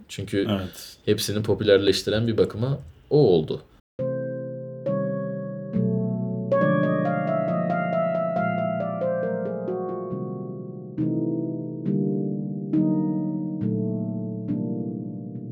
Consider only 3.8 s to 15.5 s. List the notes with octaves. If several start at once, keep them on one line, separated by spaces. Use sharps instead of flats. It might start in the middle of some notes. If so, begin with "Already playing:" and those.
C3 E3 A3 C5
C3 D#3 G3 C#5
B2 F#3 A3
C#5
D3 F3 G#3 D5
D#5
F5
E5
D3 F3 A#3 D#5
F5
E5
E5
A#2 F3 G#3 F5
E5
D5
C5
D#3 F#3 A3 A#4
G#4
F#4
F4
C3 D#3 G3 A#3
C3 E3 A3 D#4
D3 G3 A#3
D3 F#3 A#3 D#4
A#2 F#3 A3
C3 E3 G3 A#3 D4
B2